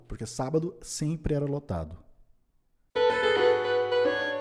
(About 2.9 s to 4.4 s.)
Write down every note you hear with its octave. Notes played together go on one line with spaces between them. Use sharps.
A4 B4
A4 B4
G#4 A4
F#4 B4
B4
B4
D4 C#5